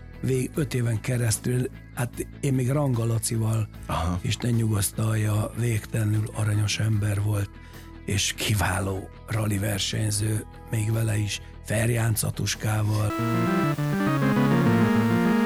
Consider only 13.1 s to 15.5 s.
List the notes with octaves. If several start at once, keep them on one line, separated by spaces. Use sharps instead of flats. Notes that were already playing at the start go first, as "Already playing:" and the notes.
Already playing: E4
A#2
F3
G3
D3
D3
G3
D4
C#3 D#4
G#3 C4
C#3 B3
F3 A#3
A2 A#3
G#3
A2
F3
G#3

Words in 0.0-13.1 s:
vég, öt éven keresztül, hát én még Rangalacival, Aha. Isten nyugasztalja, végtelenül aranyos ember volt, és kiváló rally versenyző, még vele is, Ferján Catuskával.